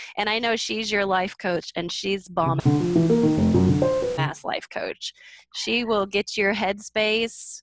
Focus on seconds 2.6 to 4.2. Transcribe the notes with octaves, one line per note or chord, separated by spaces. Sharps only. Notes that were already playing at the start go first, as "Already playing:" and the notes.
D3
F3
E3
A#3
D#3
F1
F#2
D3
C5
B4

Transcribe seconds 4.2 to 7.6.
ass mm-hmm. life coach. She will get your headspace.